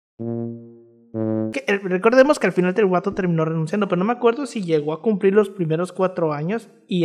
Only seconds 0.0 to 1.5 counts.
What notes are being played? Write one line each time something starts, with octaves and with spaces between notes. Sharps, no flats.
A#2
A2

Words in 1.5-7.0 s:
que eh, recordemos que al final el guato terminó renunciando, pero no me acuerdo si llegó a cumplir los primeros cuatro años y